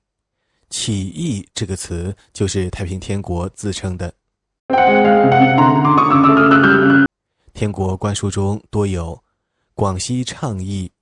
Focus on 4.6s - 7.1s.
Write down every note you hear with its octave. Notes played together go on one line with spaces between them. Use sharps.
C4 G5
F#5
G#3
G#3 F5
C3
F#5
C3
D3 A#5 C6
D3
C6 D6
D3 C#6 D#6
C#3 D6 E6
D6 E6
A3
D#6 F6
C#3
E6 F#6
G3 F6 G6
C#3
F#6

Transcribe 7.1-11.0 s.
天国官书中多有广西倡议。